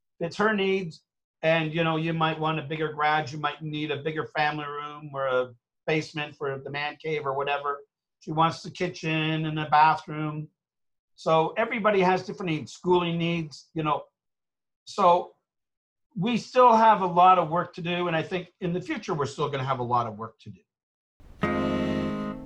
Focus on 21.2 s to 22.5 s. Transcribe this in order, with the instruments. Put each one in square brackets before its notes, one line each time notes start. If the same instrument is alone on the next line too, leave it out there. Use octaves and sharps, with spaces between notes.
[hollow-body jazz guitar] F2 F3 [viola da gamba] D#3 A3 C4 [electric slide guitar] G#3